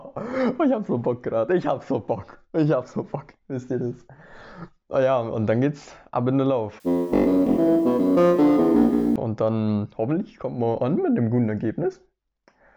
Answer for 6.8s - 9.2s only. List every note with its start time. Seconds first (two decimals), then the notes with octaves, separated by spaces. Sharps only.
6.85 F2
7.11 G1
7.26 F#2
7.46 F1
7.58 E3
7.85 B2
7.99 F#2
8.16 F3
8.38 D3
8.58 E2
8.74 A#1
8.92 A#1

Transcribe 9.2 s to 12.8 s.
Und dann hoffentlich kommt man an mit einem guten Ergebnis.